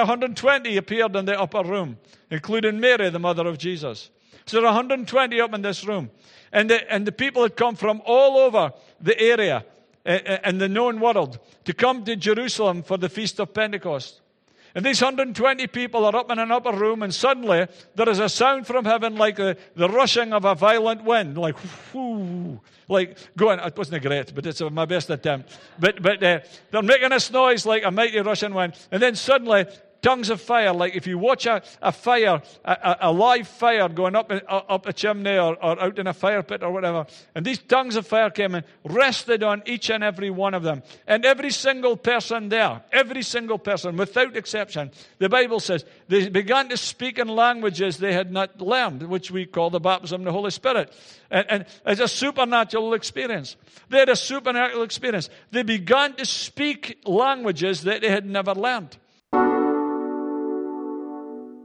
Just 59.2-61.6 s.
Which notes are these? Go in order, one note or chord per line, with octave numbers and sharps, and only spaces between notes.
B3 D4 F#4 A4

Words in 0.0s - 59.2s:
120 appeared in the upper room, including Mary, the mother of Jesus. So there are 120 up in this room. And the, and the people had come from all over the area eh, eh, and the known world to come to Jerusalem for the Feast of Pentecost. And these 120 people are up in an upper room, and suddenly there is a sound from heaven like the, the rushing of a violent wind, like whoo, like going. It wasn't great, but it's my best attempt. But but uh, they're making this noise like a mighty rushing wind, and then suddenly tongues of fire, like if you watch a, a fire, a, a, live fire going up, uh, up a chimney or, or out in a fire pit or whatever. And these tongues of fire came and rested on each and every one of them. And every single person there, every single person, without exception, the Bible says they began to speak in languages they had not learned, which we call the baptism of the Holy Spirit. And, and it's a supernatural experience. They had a supernatural experience. They began to speak languages that they had never learned.